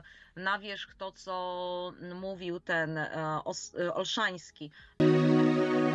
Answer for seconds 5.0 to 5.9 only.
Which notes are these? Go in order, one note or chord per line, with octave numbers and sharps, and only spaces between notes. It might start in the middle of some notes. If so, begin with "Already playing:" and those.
Already playing: D#3 B3 D#4 F#4 C#5 D#5
D#5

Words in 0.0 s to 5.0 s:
na wierzch to, co mówił ten Olszański,